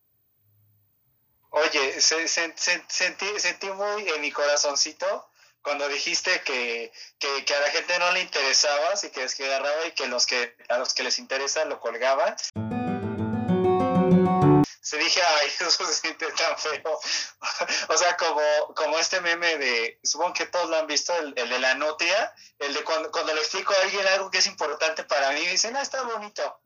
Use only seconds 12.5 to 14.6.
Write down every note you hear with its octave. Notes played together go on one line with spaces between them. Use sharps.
A2
B3
G3
A2
A2
B3
F#3
F#4
C4
F#3
F#3
F#4
D3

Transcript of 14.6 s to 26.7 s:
se dije, ay, eso se siente tan feo. o sea, como, como este meme de, supongo que todos lo han visto, el, de la nutria, el de cuando, cuando, le explico a alguien algo que es importante para mí, dicen, ah, está bonito.